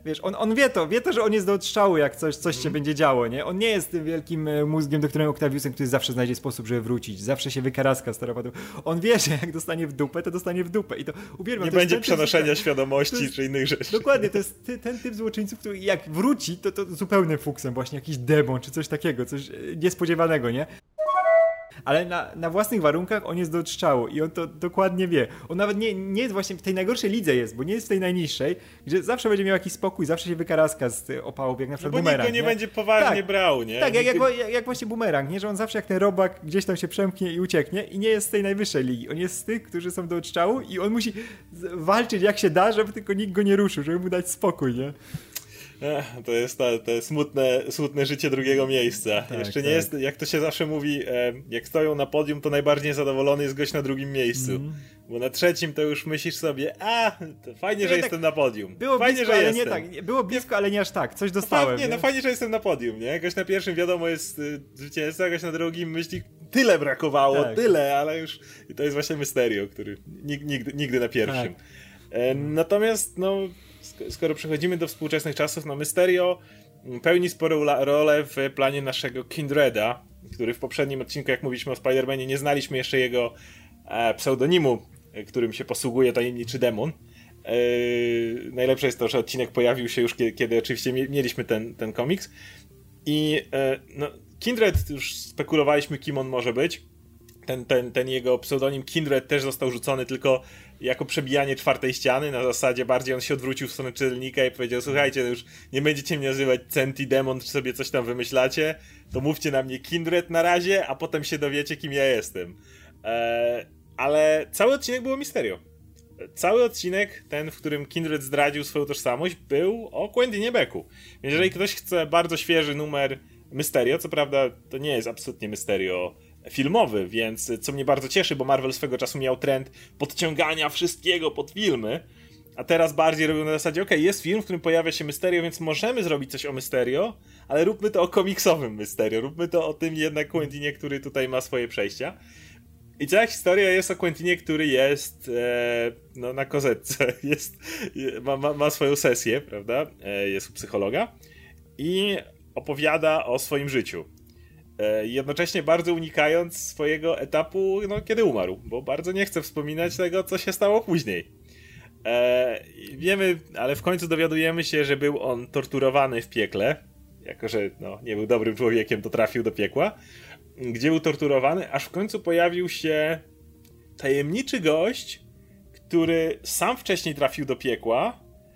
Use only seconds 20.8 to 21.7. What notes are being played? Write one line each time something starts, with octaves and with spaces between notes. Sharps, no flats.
D#5
C#6
F#5
E5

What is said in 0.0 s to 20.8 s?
Wiesz, on, on wie to, wie to, że on jest do odstrzału, jak coś, coś się mm. będzie działo, nie? On nie jest tym wielkim e, mózgiem, doktorem Octaviusem, który zawsze znajdzie sposób, żeby wrócić. Zawsze się wykaraska staropadu. On wie, że jak dostanie w dupę, to dostanie w dupę. I to uwielbiam. Nie to będzie przenoszenia typ, świadomości jest, czy innych rzeczy. Dokładnie, to jest ty, ten typ złoczyńców, który jak wróci, to, to zupełnym fuksem, właśnie jakiś demon, czy coś takiego, coś e, niespodziewanego, nie?